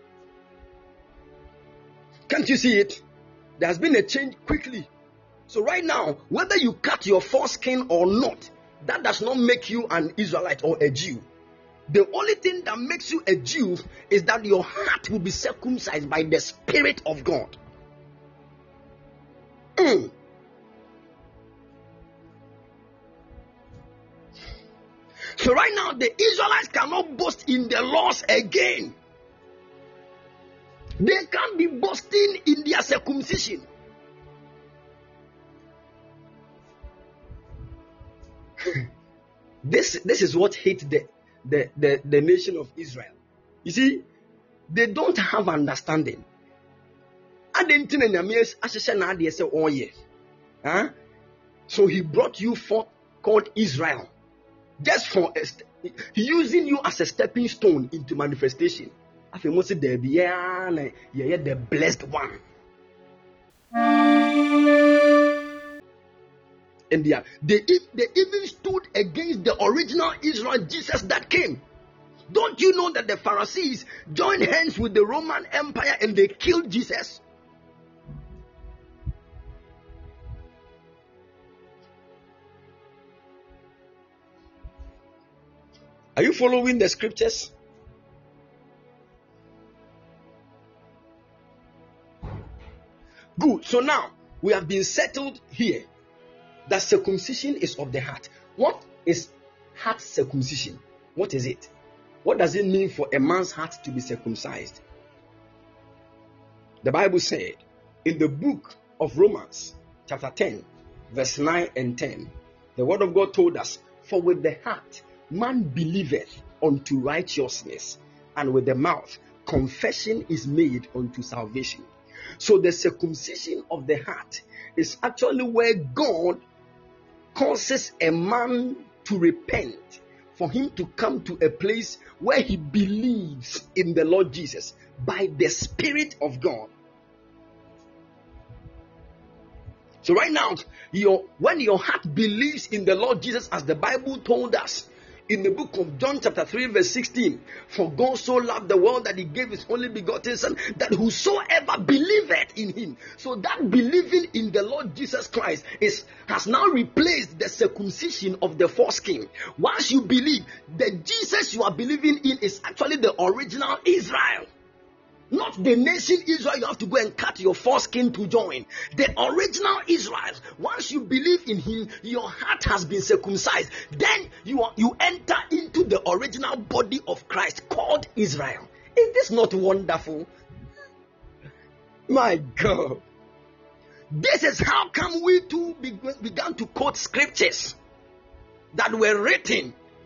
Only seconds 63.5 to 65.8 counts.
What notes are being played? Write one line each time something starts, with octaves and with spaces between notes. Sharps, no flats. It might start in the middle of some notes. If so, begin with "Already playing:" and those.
A#3 D4 D6
D5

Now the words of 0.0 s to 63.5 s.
Can't you see it? There has been a change quickly. So, right now, whether you cut your foreskin or not, that does not make you an Israelite or a Jew. The only thing that makes you a Jew is that your heart will be circumcised by the Spirit of God. Mm. So right now, the Israelites cannot boast in the laws again. They can't be boasting in their circumcision. this this is what hit the, the, the, the nation of Israel. You see, they don't have understanding. Oh, so he brought you forth called Israel just for using you as a stepping stone into manifestation. I feel most of the the blessed one.